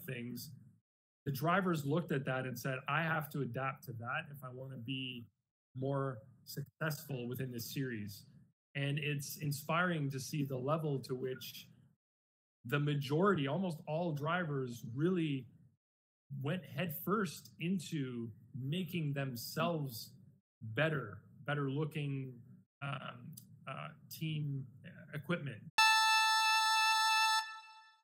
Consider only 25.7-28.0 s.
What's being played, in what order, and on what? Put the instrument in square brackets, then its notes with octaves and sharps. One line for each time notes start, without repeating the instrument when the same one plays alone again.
[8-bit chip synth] A5 E6